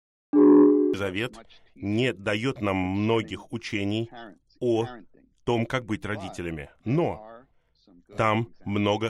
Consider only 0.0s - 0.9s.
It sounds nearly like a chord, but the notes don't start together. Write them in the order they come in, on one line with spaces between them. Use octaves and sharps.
D4 G#4 F#4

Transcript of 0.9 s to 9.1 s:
Завет не дает нам многих учений о том, как быть родителями. Но там много